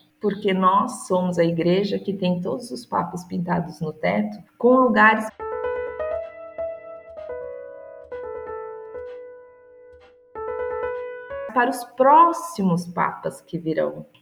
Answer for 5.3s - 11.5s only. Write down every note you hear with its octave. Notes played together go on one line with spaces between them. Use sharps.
A4
B4
B4
B4
B4
D#5
E5
E5
D#5
B4
C#5
B4
A4
B4
A4
B4
A4
B4
B4
A4
B4
C#5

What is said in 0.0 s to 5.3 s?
porque nós somos a igreja que tem todos os papas pintados no teto, com lugares